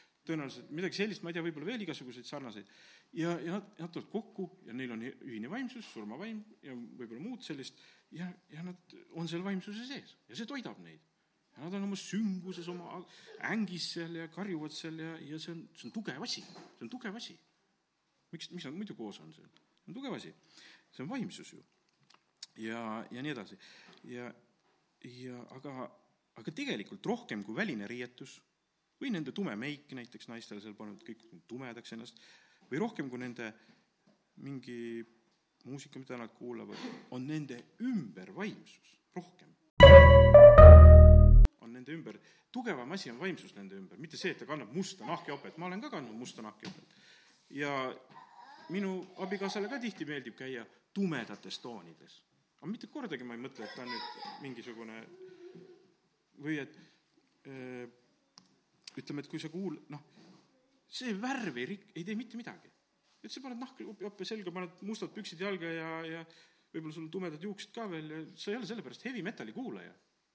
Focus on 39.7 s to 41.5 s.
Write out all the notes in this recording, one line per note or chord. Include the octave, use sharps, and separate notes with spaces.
D#1 C#5 B5
D5
D#1 D#5